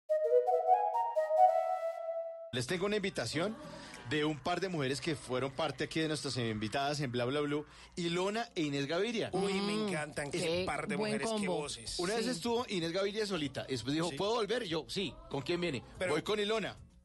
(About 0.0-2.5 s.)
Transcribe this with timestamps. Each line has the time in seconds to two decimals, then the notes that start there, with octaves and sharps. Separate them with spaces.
0.09 D#5
0.24 A#4
0.31 B4
0.46 F#5
0.51 E5
0.66 F#5
0.73 G#5
0.94 A#5
1.15 D#5
1.37 F#5
1.47 E5